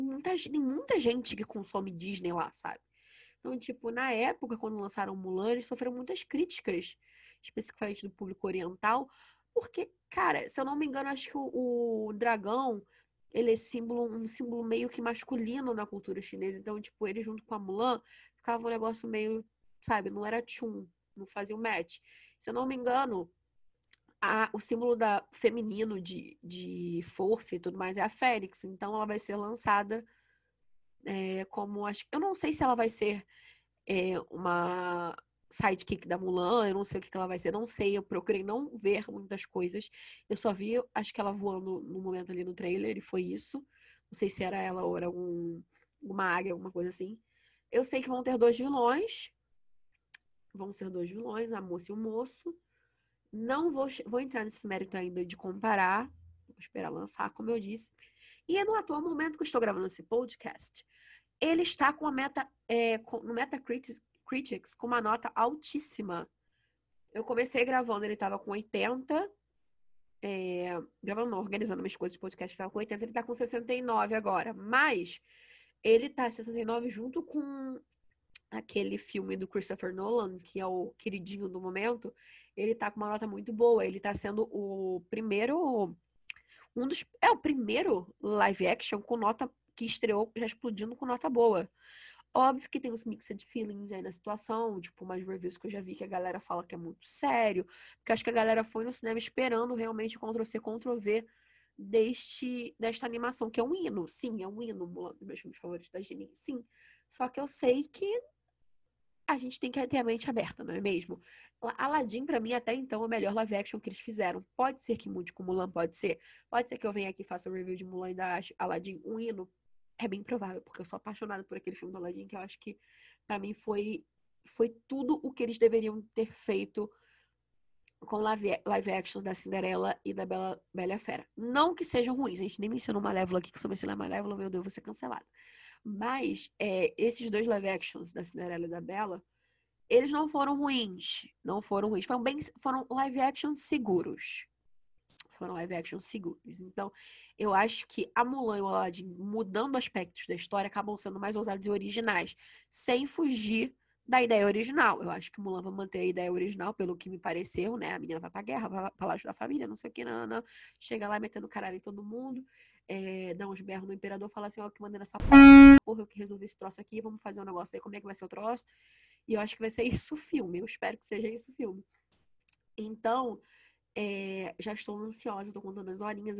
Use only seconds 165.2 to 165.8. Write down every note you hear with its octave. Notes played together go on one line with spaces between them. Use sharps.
C#4